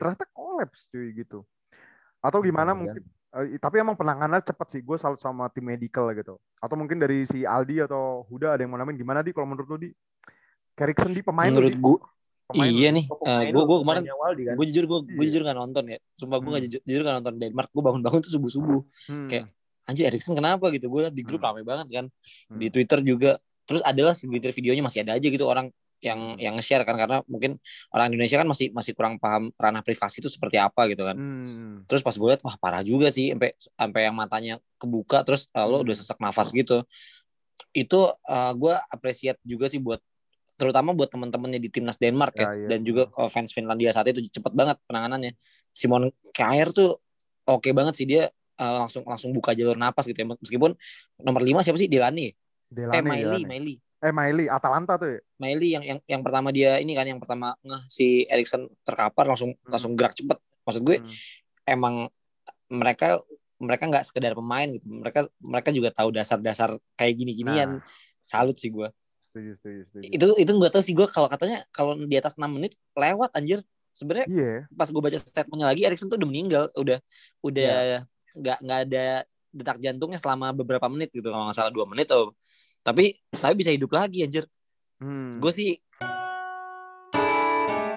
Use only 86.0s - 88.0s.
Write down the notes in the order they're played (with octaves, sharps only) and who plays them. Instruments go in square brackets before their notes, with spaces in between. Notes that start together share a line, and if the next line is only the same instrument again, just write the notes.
[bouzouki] F#4
[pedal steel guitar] D4 E4 [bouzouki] G#4 A4
[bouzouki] G#3 A3 G4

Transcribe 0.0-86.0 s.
Ternyata kolaps cuy gitu. Atau gimana Betul, mungkin. eh, tapi emang penanganan cepet sih. Gue salut sama tim medical gitu. Atau mungkin dari si Aldi atau Huda ada yang mau namain. Gimana di kalau menurut lu di? Carrickson di pemain lu, Menurut Di? gue, Pemain lu. iya nih. Oh, Eh, pemain gue kemarin kan? gue jujur gue gue Iya. jujur nggak nonton ya. Sumpah gue nggak Hmm. jujur, jujur nggak nonton Denmark. Gue bangun-bangun tuh subuh subuh. Hmm. kayak, Anjir Erikson kenapa gitu? Gue liat di grup Hmm. rame banget kan. Hmm. Di Twitter juga. Terus adalah segelintir videonya masih ada aja gitu orang yang yang nge-share kan karena mungkin orang Indonesia kan masih masih kurang paham ranah privasi itu seperti apa gitu kan. Hmm. Terus pas gue liat wah parah juga sih sampai sampai yang matanya kebuka terus uh, lo udah sesak nafas gitu. Itu uh, gue appreciate juga sih buat terutama buat teman-temannya di timnas Denmark ya, Ya, iya, dan juga uh, fans Finlandia saat itu cepet banget penanganannya. Simon Kjaer tuh oke banget sih dia uh, langsung langsung buka jalur napas gitu ya meskipun nomor 5 siapa sih Delani Delane, eh Miley Delane. Miley Eh Miley, Atalanta tuh ya. Miley yang yang yang pertama dia ini kan yang pertama ngeh si Erikson terkapar langsung Hmm. langsung gerak cepet maksud gue Hmm. emang mereka mereka nggak sekedar pemain gitu mereka mereka juga tahu dasar-dasar kayak gini-ginian Nah. salut sih gue Setuju, setuju, setuju. itu itu gue tahu sih gue kalau katanya kalau di atas 6 menit lewat anjir sebenarnya Iya. pas gue baca statementnya lagi Erikson tuh udah meninggal udah udah nggak nggak ada detak jantungnya selama beberapa menit gitu kalau nggak salah dua menit oh tapi tapi bisa hidup lagi anjir Hmm. gue sih